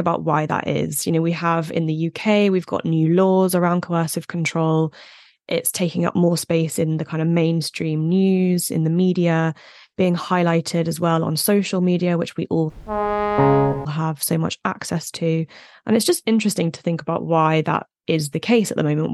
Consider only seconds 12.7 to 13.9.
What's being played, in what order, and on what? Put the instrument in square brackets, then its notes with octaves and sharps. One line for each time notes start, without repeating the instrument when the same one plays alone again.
[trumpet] G#3
[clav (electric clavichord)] C#3 A#5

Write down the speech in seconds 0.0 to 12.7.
about why that is. You know, we have in the UK, we've got new laws around coercive control. It's taking up more space in the kind of mainstream news, in the media being highlighted as well on social media, which we all